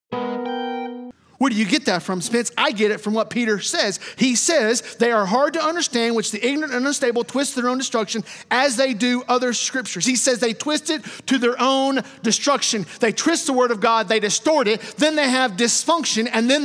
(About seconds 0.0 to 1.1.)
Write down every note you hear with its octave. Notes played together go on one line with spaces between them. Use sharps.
G#3 B3 A#4
G5